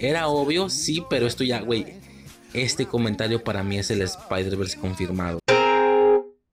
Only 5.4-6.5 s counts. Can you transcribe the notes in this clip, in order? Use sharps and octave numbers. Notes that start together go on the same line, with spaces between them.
C4 G#4 A#4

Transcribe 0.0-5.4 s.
Era obvio, sí, pero esto ya, güey. Este comentario para mí es el Spider-Verse confirmado.